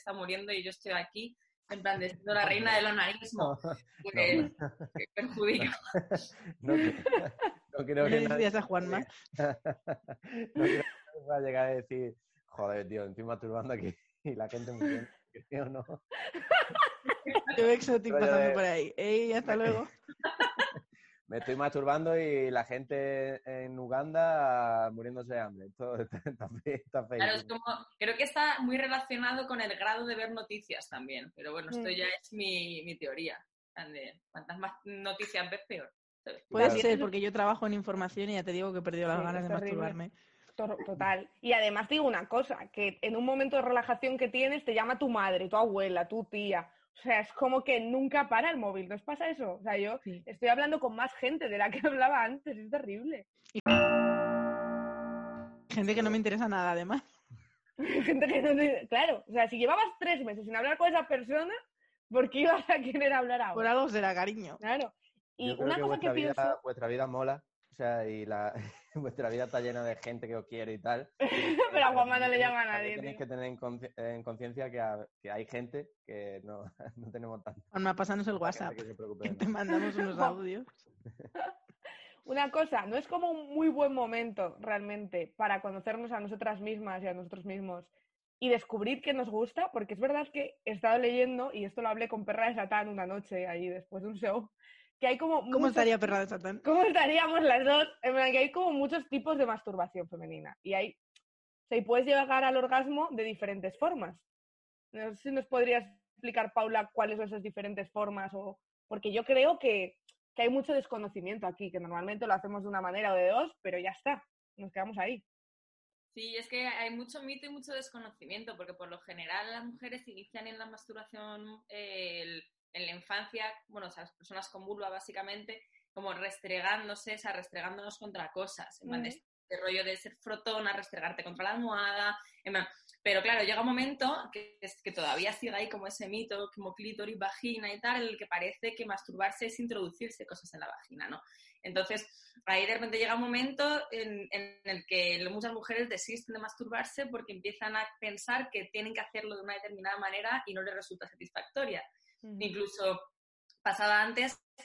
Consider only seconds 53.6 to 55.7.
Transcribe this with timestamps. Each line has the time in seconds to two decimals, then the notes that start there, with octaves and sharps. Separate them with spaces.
53.66 A#1 E7 F7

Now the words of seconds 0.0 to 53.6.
está muriendo y yo estoy aquí, en plan, de siendo la reina del onanismo, pues, que perjudica. No, no creo ¿Qué que nadie, a Juanma? no creo que va a llegar a decir, joder, tío, estoy masturbando aquí y la gente muriendo. ¿O no? Yo veo exótico pasando de- por ahí. Ey, hasta luego. Me estoy masturbando y la gente en Uganda muriéndose de hambre. Esto está, está fe- está Claro, es feísimo. como, creo que está muy relacionado con el grado de ver noticias también, pero bueno, esto ya es mi, mi teoría. Cuantas más noticias ves, peor. Puede Claro. ser, porque yo trabajo en información y ya te digo que he perdido las Sí, ganas de masturbarme. To- Total. Y además te digo una cosa, que en un momento de relajación que tienes te llama tu madre, tu abuela, tu tía. O sea, es como que nunca para el móvil, ¿no os pasa eso? O sea, yo Sí. estoy hablando con más gente de la que hablaba antes, es terrible. Y